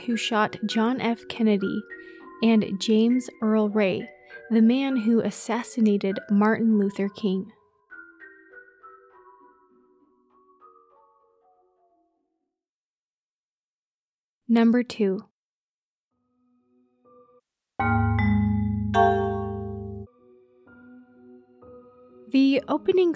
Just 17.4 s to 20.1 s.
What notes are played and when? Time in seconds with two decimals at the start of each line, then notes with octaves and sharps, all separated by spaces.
17.80 D#2 G#2 A#3 F6
18.19 G#3
18.94 G4 A4 F5 G5 A#5 C#6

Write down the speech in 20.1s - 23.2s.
The opening